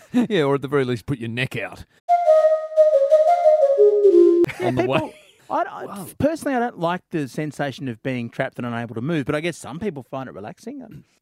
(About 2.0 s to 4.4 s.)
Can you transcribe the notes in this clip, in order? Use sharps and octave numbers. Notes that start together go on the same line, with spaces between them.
F5
D#5
D#5
C#5
D#5
F5
D#5
C#5
G#4
G4
F4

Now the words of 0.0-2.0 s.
yeah, or at the very least, put your neck out